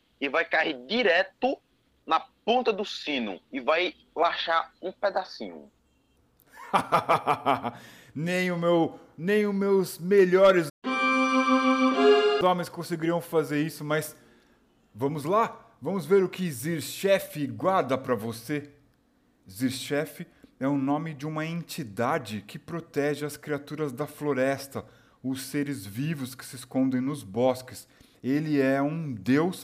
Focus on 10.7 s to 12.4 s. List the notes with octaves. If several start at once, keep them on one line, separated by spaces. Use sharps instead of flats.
C4 D6
G#4 F5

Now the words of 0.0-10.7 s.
e vai cair direto na ponta do sino e vai lachar um pedacinho. nem o meu, nem os meus melhores